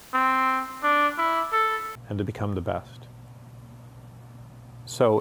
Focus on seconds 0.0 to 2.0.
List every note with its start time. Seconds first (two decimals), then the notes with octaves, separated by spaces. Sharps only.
0.14 C4
0.83 D4
1.18 E4
1.53 A4